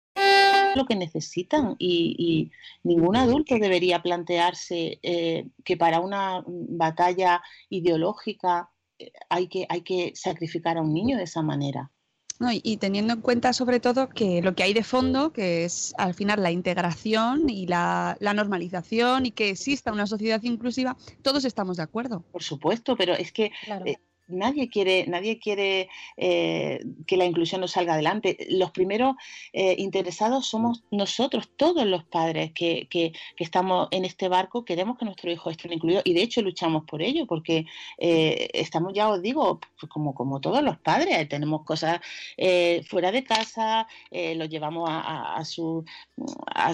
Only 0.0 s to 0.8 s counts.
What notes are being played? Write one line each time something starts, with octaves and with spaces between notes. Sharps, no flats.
G4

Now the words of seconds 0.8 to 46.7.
lo que necesitan y, ningún adulto debería plantearse eh, que para una batalla ideológica eh, hay que, hay que sacrificar a un niño de esa manera. Y, teniendo en cuenta sobre todo que lo que hay de fondo, que es al final la integración y la, normalización y que exista una sociedad inclusiva, todos estamos de acuerdo. Por supuesto, pero es que eh, Nadie quiere, nadie quiere eh, que la inclusión no salga adelante. Los primeros eh, interesados somos nosotros, todos los padres que, que, estamos en este barco, queremos que nuestros hijos estén incluidos y de hecho luchamos por ello, porque eh, estamos, ya os digo, pues como, como todos los padres, tenemos cosas fuera de casa, los llevamos a, a, su, a